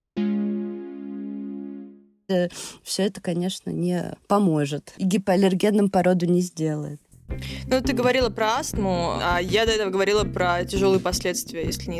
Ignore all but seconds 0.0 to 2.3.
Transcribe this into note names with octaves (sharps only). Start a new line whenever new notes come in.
G#3 C#4 F4